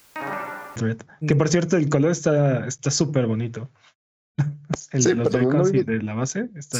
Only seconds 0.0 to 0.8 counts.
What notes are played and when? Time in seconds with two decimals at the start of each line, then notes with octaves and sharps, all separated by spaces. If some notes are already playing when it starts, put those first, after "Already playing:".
0.16 D#4
0.21 C#3
0.27 G3
0.33 D4